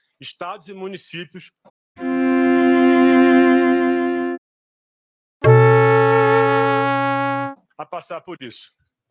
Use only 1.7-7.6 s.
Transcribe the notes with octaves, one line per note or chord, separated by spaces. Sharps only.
C4 F4
B2 C#4 A4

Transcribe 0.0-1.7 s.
estados e municípios